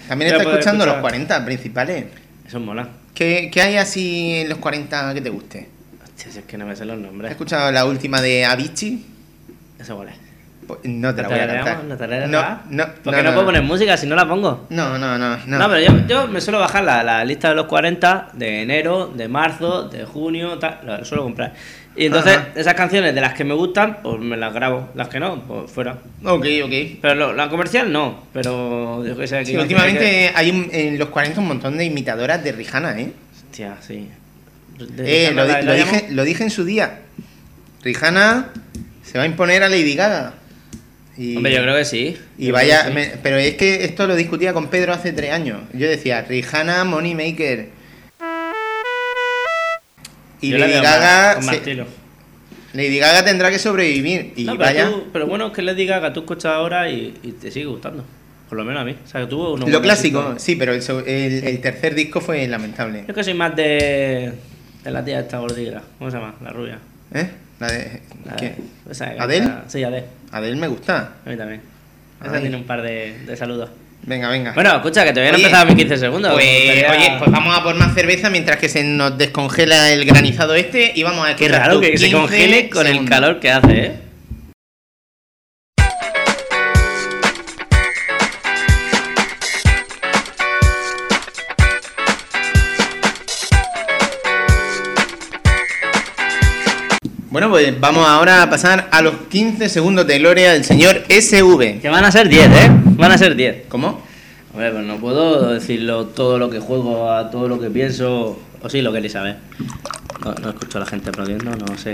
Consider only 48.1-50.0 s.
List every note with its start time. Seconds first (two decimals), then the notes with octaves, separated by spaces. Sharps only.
48.22 E4
48.53 A4
48.84 B4
49.15 B4
49.46 E5